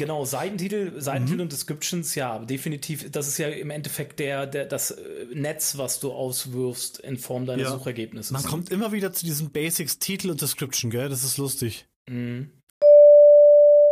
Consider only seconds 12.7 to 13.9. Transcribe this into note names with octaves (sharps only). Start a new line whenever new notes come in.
D5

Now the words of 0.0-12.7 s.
Genau, Seitentitel, Seitentitel und Descriptions, ja, definitiv. Das ist ja im Endeffekt der, der, das äh, Netz, was du auswirfst in Form deines Ja. Suchergebnisses. Man kommt immer wieder zu diesem Basics Titel und Description, gell? Das ist lustig. Mhm.